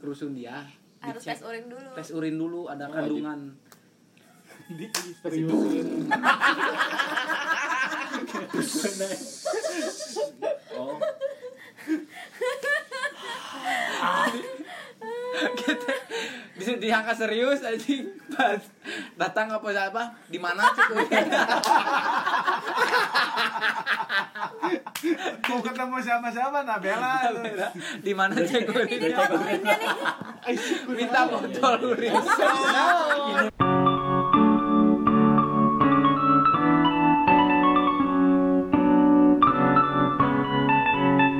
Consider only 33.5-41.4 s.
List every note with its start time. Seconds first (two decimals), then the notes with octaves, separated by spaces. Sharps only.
33.60 C#3 F#3 D6
33.86 D6
33.97 C#6
34.33 F#3 A3 D4 D6
34.59 D6
35.07 D3 F#3 A3 D6
35.38 D6
35.43 C#6
35.80 D3 G#3 C#4 C#6
35.92 D6
36.05 C#6
36.17 E6
36.45 E6
36.54 E3 B3 D4 D6
36.85 B5
36.91 A5
37.27 F#3 B3 D4 A5
37.39 B5
37.50 A5
37.63 C#6
37.76 D6
37.87 C#6
38.00 F#3 C#4
38.73 F#3 B3 D4
39.42 D6
39.47 C#3 F#3 B3 D4 E6
39.76 E6
39.84 D6
40.20 C#3 G#3 B3 C#6
40.44 B5
40.69 A5
40.86 A5
40.93 C#3 F#3 C#4 B5
41.19 A5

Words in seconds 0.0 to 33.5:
kerusun dia harus dicek. tes urin dulu tes urin dulu ada kandungan Di seriusin. Oh, gitu bisa diangkat serius anjing. Pas datang apa siapa? Di mana sih tuh Mau ketemu sama-sama Nabela. di mana cek ini buat urinnya nih. Minta botol urin ini